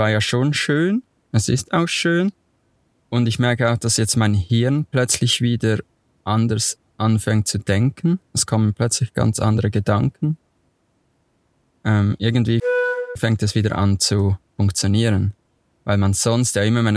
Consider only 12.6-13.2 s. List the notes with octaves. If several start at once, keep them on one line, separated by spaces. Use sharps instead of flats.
B4